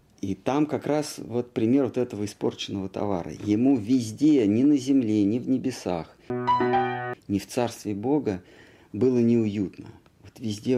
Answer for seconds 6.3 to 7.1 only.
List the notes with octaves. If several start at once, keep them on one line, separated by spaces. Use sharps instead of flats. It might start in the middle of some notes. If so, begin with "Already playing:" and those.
Already playing: B2
B5
B2
G5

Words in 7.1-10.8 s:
ни в Царстве Бога было неуютно. Вот везде